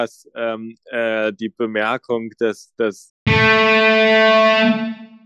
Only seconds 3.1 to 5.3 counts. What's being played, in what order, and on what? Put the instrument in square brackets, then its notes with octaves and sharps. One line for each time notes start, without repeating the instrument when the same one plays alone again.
[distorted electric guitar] A3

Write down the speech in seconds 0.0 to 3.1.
es ähm, äh, die Bemerkung, dass, dass